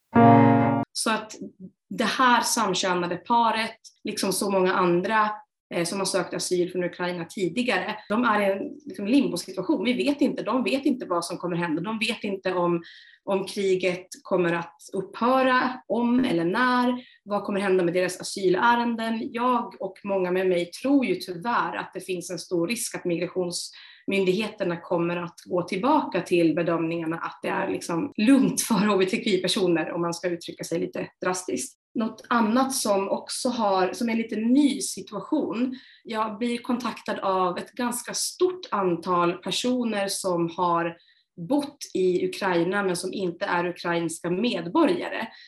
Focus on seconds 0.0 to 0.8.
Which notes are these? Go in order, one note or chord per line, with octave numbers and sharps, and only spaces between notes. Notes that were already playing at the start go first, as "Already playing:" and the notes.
A#2 C#3 A#3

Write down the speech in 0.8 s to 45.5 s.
Så att det här samkönade paret, liksom så många andra Eh, som har sökt asyl från Ukraina tidigare, de är i en liksom, limbosituation. Vi vet inte, de vet inte vad som kommer hända. De vet inte om om kriget kommer att upphöra, om eller när, vad kommer hända med deras asylärenden. Jag och många med mig tror ju tyvärr att det finns en stor risk att migrationsmyndigheterna kommer att gå tillbaka till bedömningarna att det är liksom lugnt för hbtqi-personer om man ska uttrycka sig lite drastiskt. Något annat som också har, som är en lite ny situation, jag blir kontaktad av ett ganska stort antal personer som har bott i Ukraina men som inte är ukrainska medborgare.